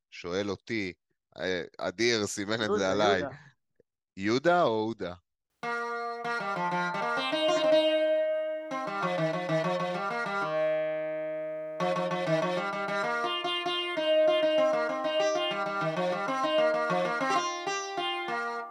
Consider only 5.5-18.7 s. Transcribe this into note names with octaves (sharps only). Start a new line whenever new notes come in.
A#3
A#3
G3
F3
F3
G3
A#3
C4
D#4
F4
D#4
C4
D#4
C4
G3
F3
D#3
F3
D#3
F3
F3
G3
A#3
G3
D#3
F3
F3
F3
D#3
F3
G3
G3
G3
A#3
F4
F4
F4
D#4
F4
D#4
C4
A#3
C4
D#4
G4
F4
G3
G3
D#3
F3
G3
C4
D#4
A#3
A#3
F3
A#3
C4
G4
F4
G4
F4
A#3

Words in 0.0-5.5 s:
שואל אותי, אה, אדיר סימן את זה עליי, יהודה. יהודה או הודה?